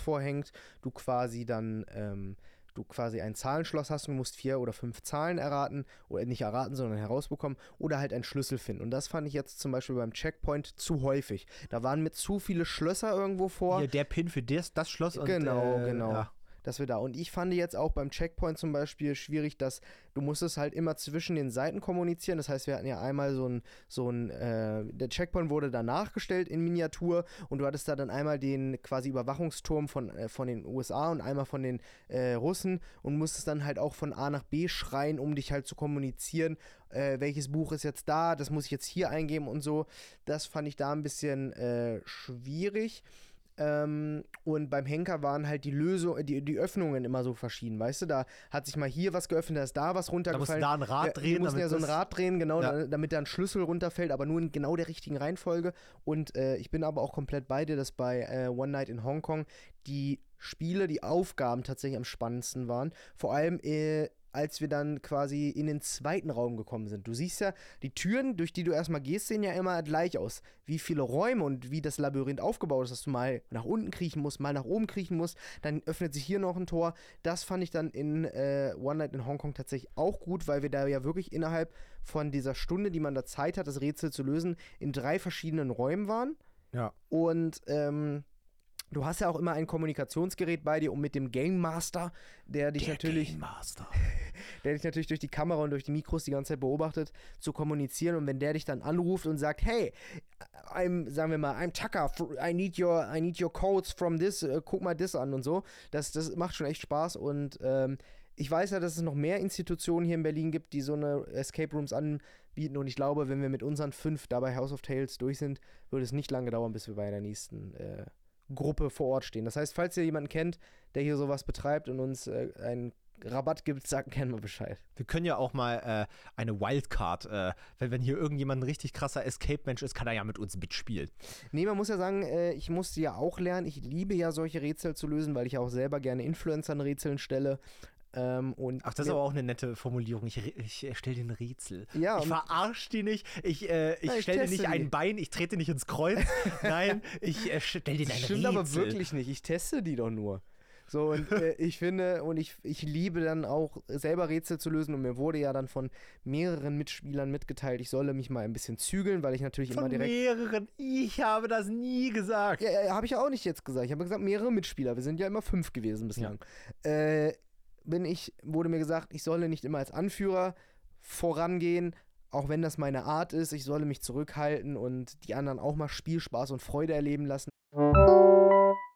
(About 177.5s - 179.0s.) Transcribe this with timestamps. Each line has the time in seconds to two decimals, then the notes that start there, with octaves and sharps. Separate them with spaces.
177.75 D3
177.92 C#2 G3 E6
178.07 F#4
178.51 B5